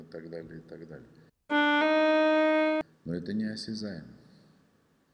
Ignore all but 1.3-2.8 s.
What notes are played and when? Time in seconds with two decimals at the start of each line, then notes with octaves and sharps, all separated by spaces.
1.51 D4
1.81 D#4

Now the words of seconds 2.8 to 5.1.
Но это не осязаемо.